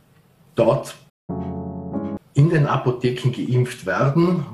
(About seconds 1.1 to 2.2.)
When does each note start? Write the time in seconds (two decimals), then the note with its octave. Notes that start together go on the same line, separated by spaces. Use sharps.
1.29 F2 C#3 F#3 A3
1.92 G2 E3 G#3 C#4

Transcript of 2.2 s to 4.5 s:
in den Apotheken geimpft werden.